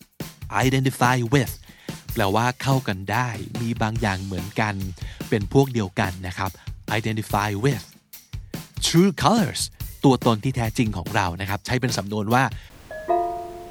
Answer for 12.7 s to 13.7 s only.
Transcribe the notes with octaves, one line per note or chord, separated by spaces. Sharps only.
D#5
F4 F#4 A4 E5 F5 A#5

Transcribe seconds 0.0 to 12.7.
identify with แปลว่าเข้ากันได้มีบางอย่างเหมือนกันเป็นพวกเดียวกันนะครับ identify with true colors ตัวตนที่แท้จริงของเรานะครับ ใช้เป็นสำนวนว่า